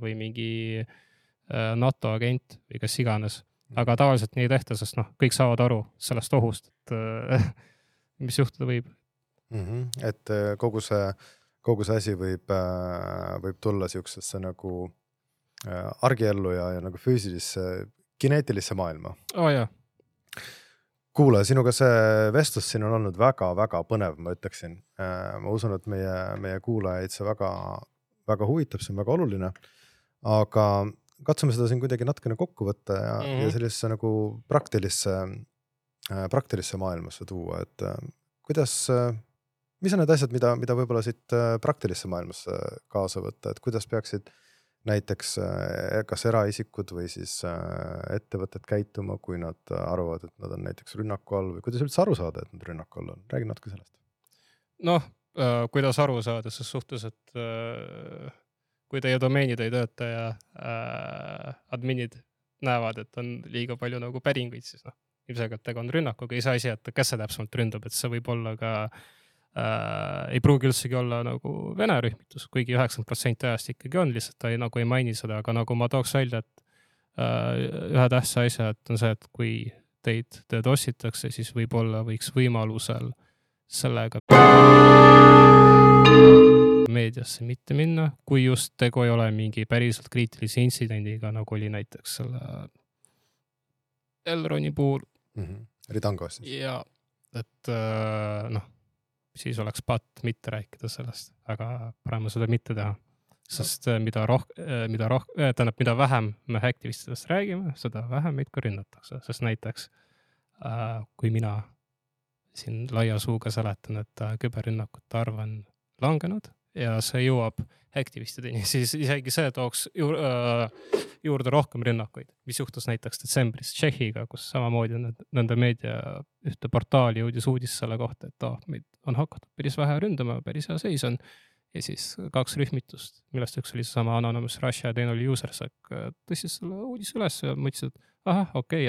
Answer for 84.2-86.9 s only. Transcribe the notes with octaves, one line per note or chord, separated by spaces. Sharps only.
C2 D4 G#4 C5 F#5
C4 D#4 A4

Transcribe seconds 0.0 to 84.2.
või mingi äh, NATO agent või kes iganes. aga tavaliselt nii ei tehta, sest noh, kõik saavad aru sellest ohust, et äh, mis juhtuda võib mm. -hmm. et äh, kogu see kogu see asi võib, äh, võib tulla siuksesse nagu äh, argiellu ja, ja nagu füüsilisse, kineetilisse maailma. oh, kuule, sinuga see vestlus siin on olnud väga-väga põnev, ma ütleksin. Äh, ma usun, et meie, meie kuulajaid see väga, väga huvitab, see on väga oluline. aga katsume seda siin kuidagi natukene kokku võtta ja mm, -hmm. ja sellisesse nagu praktilisse, praktilisse maailmasse tuua, et kuidas mis on need asjad, mida, mida võib-olla siit äh, praktilisse maailmasse kaasa võtta, et kuidas peaksid näiteks äh, kas eraisikud või siis äh, ettevõtted käituma, kui nad arvavad, et nad on näiteks rünnaku all või kuidas üldse aru saada, et nad rünnaku all on, räägi natuke sellest. noh, kuidas aru saada, ses suhtes, et kui teie domeenid ei tööta ja adminid näevad, et on liiga palju nagu päringuid, siis noh, ilmselgelt tegu on rünnakuga, iseasi, et kes see täpsemalt ründab, et see võib olla ka äh, äh, ei pruugi üldsegi olla nagu vene rühmitus, kuigi üheksakümmend protsenti ajast ikkagi on, lihtsalt ta ei, nagu ei maini seda, aga nagu ma tooks välja, et äh, ühe tähtsa asja, et on see, et kui teid DDoS-itakse, siis võib-olla võiks võimalusel sellega